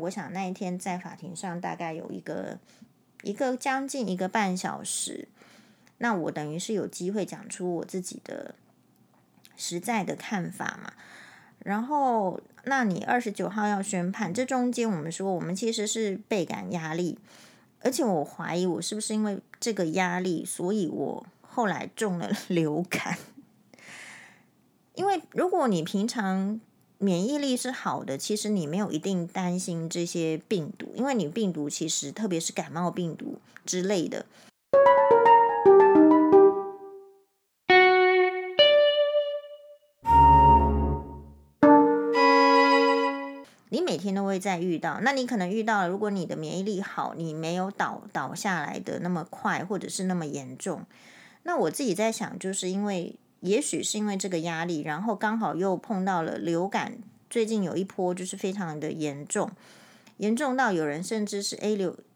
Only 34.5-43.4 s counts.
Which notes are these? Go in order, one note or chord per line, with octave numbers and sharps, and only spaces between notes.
C#5
B5
A5
A#4
A#5
G#5
G4
A5
D#4
B5
G4
F#4
D5
D2 C#3 A#5
D4 A#4
C#4 B5